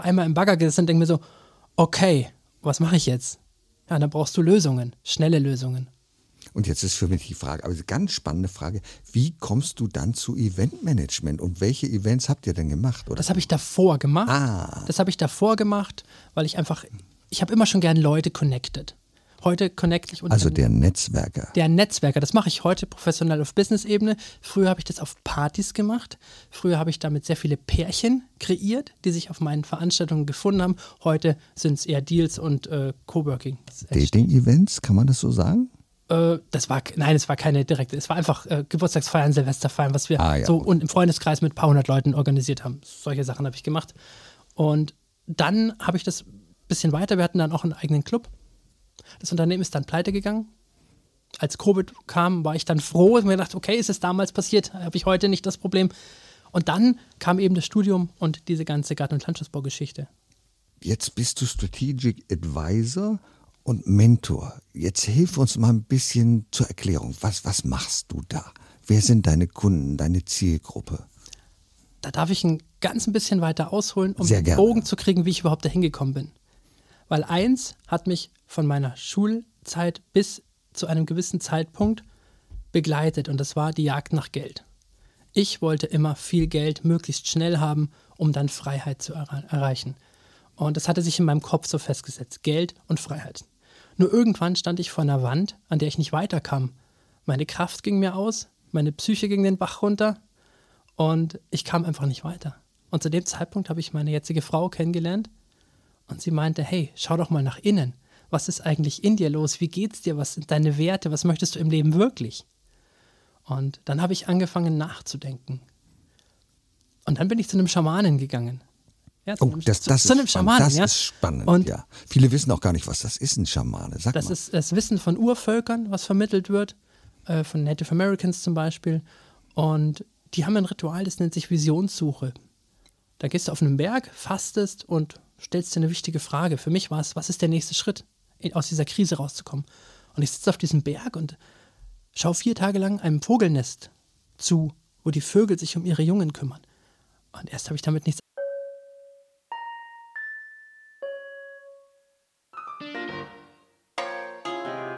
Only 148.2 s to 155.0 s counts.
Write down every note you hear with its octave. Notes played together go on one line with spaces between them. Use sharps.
C#5
A#5
A6
C#5
D#6 E6
D6
D4
A#3 F4 A#6
G1 A#4
F3 A#3 C#5 G5
C#4 E4 F4 G#4
C3 G#3 G4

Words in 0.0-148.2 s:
einmal im Bagger gesessen und denke mir so, okay, was mache ich jetzt? Ja, dann brauchst du Lösungen, schnelle Lösungen. Und jetzt ist für mich die Frage, aber eine ganz spannende Frage, wie kommst du dann zu Eventmanagement und welche Events habt ihr denn gemacht? Oder? Das habe ich davor gemacht. Ah. Das habe ich davor gemacht, weil ich einfach, ich habe immer schon gern Leute connected. Heute connecte ich Also der Netzwerker. Der Netzwerker, das mache ich heute professionell auf Business-Ebene. Früher habe ich das auf Partys gemacht. Früher habe ich damit sehr viele Pärchen kreiert, die sich auf meinen Veranstaltungen gefunden haben. Heute sind es eher Deals und äh, Coworking. Dating-Events, kann man das so sagen? Äh, das war, nein, es war keine direkte, es war einfach äh, Geburtstagsfeiern, Silvesterfeiern, was wir ah, ja, so und im Freundeskreis mit ein paar hundert Leuten organisiert haben. Solche Sachen habe ich gemacht. Und dann habe ich das ein bisschen weiter, wir hatten dann auch einen eigenen Club. Das Unternehmen ist dann pleite gegangen. Als Covid kam, war ich dann froh und mir gedacht, okay, ist es damals passiert, habe ich heute nicht das Problem. Und dann kam eben das Studium und diese ganze Garten- und Landschaftsbaugeschichte. Jetzt bist du Strategic Advisor und Mentor. Jetzt hilf uns mal ein bisschen zur Erklärung. Was, was machst du da? Wer sind deine Kunden, deine Zielgruppe? Da darf ich ein ganz ein bisschen weiter ausholen, um Sehr den Bogen zu kriegen, wie ich überhaupt dahin gekommen bin. Weil eins hat mich von meiner Schulzeit bis zu einem gewissen Zeitpunkt begleitet und das war die Jagd nach Geld. Ich wollte immer viel Geld möglichst schnell haben, um dann Freiheit zu erreichen. Und das hatte sich in meinem Kopf so festgesetzt. Geld und Freiheit. Nur irgendwann stand ich vor einer Wand, an der ich nicht weiterkam. Meine Kraft ging mir aus, meine Psyche ging den Bach runter und ich kam einfach nicht weiter. Und zu dem Zeitpunkt habe ich meine jetzige Frau kennengelernt und sie meinte, hey, schau doch mal nach innen. Was ist eigentlich in dir los? Wie geht's dir? Was sind deine Werte? Was möchtest du im Leben wirklich? Und dann habe ich angefangen nachzudenken. Und dann bin ich zu einem Schamanen gegangen. Ja, oh, das, das, zu, ist, Schamanen, das ja? ist spannend. Und ja. Viele wissen auch gar nicht, was das ist, ein Schamane. Sag das mal. ist das Wissen von Urvölkern, was vermittelt wird, äh, von Native Americans zum Beispiel. Und die haben ein Ritual, das nennt sich Visionssuche. Da gehst du auf einen Berg, fastest und stellst dir eine wichtige Frage. Für mich war es, was ist der nächste Schritt, aus dieser Krise rauszukommen? Und ich sitze auf diesem Berg und schaue vier Tage lang einem Vogelnest zu wo die Vögel sich um ihre Jungen kümmern. Und erst habe ich damit nichts